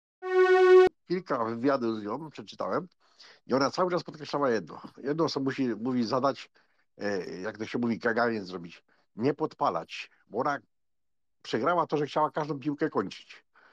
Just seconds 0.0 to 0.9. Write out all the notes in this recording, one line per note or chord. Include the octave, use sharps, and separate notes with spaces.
F#4